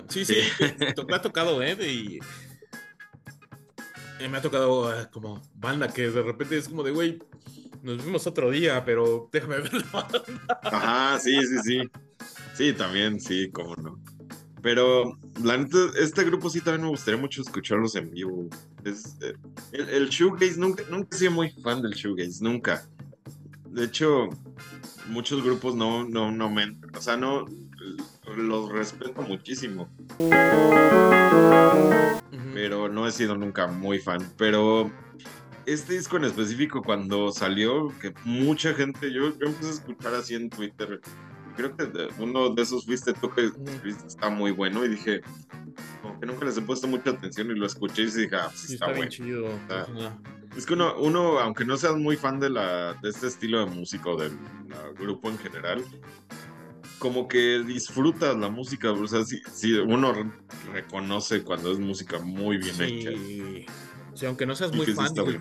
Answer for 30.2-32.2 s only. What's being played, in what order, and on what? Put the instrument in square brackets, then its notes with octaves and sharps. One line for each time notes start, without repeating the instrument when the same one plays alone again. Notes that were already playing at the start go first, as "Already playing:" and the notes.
Already playing: [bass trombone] E3
[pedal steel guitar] C#4 G#4
[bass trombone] D#3 [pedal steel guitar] A3
[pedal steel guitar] C#4 G#4
[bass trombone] F#3 [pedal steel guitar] A3
[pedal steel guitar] C#4 G#4 C#5
[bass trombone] E3 [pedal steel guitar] A3
[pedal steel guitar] C#4 G#4 C#5
[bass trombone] D#3 [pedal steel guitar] F#3
[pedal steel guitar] A3 D#4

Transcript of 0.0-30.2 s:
Sí, sí, me ha tocado, ¿eh? Y, y me ha tocado ah, como banda que de repente es como de, güey, nos vimos otro día, pero déjame ver la banda. Ajá, sí, sí, sí. Sí, también, sí, cómo no. Pero la neta, este grupo sí también me gustaría mucho escucharlos en vivo. Es, eh, el, el shoegaze, nunca, nunca he sido muy fan del shoegaze, nunca. De hecho, muchos grupos no, no, no me... O sea, no... Los respeto muchísimo,